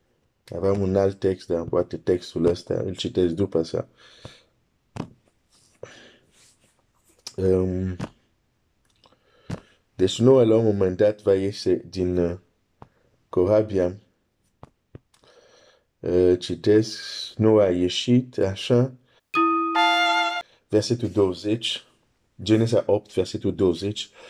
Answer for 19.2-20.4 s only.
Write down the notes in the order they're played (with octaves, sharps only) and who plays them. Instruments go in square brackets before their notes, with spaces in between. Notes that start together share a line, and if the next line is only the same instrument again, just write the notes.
[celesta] E4 D#6 D#7
[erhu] F5 [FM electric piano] A5